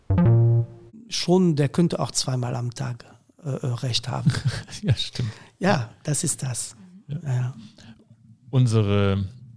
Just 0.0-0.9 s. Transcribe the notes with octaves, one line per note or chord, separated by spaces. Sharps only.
G2
F3
A#2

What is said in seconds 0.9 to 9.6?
schon, der könnte auch zweimal am Tag äh, äh, recht haben. ja, stimmt. Ja, das ist das. Ja. Ja. Unsere